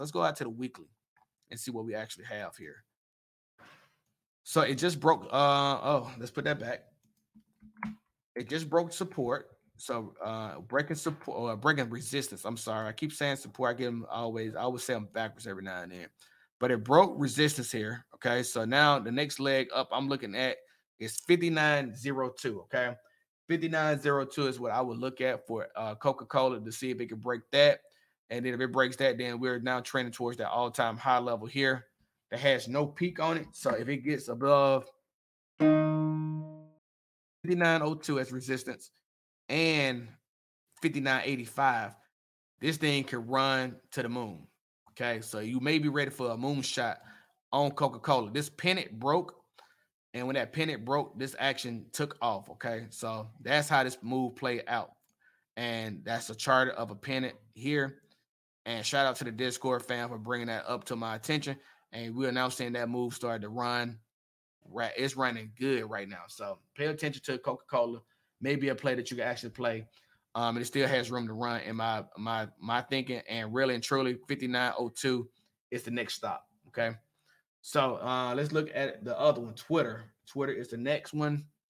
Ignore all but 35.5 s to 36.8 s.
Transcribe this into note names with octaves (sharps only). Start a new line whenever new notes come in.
D#3 D#4